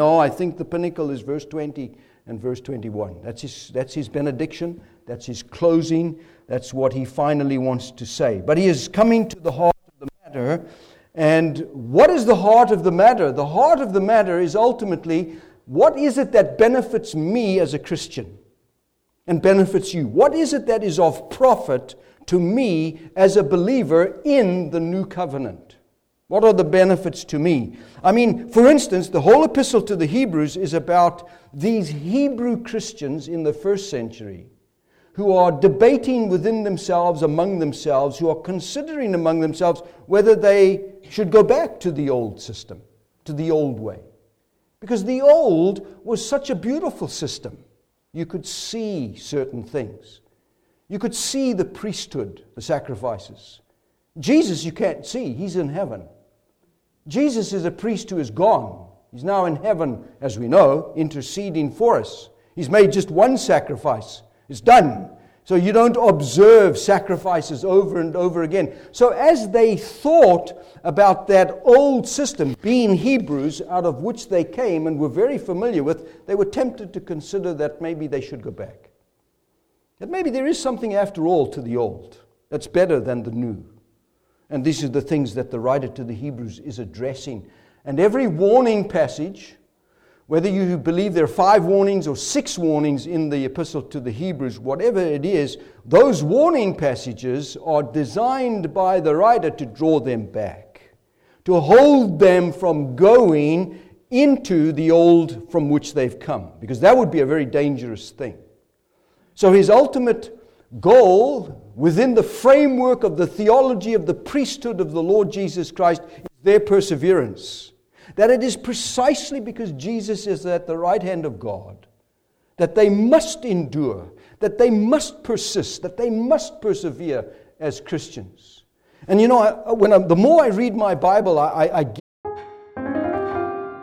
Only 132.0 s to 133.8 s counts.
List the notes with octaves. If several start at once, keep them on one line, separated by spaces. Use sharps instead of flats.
G#4
C4
C#4
D#4
F4
G4
G4
F4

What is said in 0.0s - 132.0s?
No, I think the pinnacle is verse 20 and verse 21. That's his, that's his benediction, that's his closing, that's what he finally wants to say. But he is coming to the heart of the matter. And what is the heart of the matter? The heart of the matter is ultimately what is it that benefits me as a Christian and benefits you? What is it that is of profit to me as a believer in the new covenant? What are the benefits to me? I mean, for instance, the whole epistle to the Hebrews is about these Hebrew Christians in the first century who are debating within themselves, among themselves, who are considering among themselves whether they should go back to the old system, to the old way. Because the old was such a beautiful system. You could see certain things. You could see the priesthood, the sacrifices. Jesus, you can't see, he's in heaven. Jesus is a priest who is gone. He's now in heaven, as we know, interceding for us. He's made just one sacrifice. It's done. So you don't observe sacrifices over and over again. So as they thought about that old system, being Hebrews, out of which they came and were very familiar with, they were tempted to consider that maybe they should go back. That maybe there is something after all to the old that's better than the new. And these are the things that the writer to the Hebrews is addressing. And every warning passage whether you believe there are five warnings or six warnings in the epistle to the Hebrews, whatever it is, those warning passages are designed by the writer to draw them back, to hold them from going into the old from which they've come, because that would be a very dangerous thing. So his ultimate goal within the framework of the theology of the priesthood of the Lord Jesus Christ is their perseverance. That it is precisely because Jesus is at the right hand of God that they must endure, that they must persist, that they must persevere as Christians. And you know, I, uh, when I, the more I read my Bible, I, I,